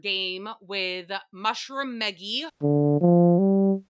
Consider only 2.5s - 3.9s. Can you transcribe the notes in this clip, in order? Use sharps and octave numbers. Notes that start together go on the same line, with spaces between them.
D3
F3
G3